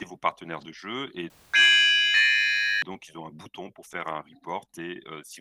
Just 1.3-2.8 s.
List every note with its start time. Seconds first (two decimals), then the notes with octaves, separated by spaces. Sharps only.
1.54 G6 G#6 C7 D7 D#7 F#7
2.14 A6 A#6 D7 D#7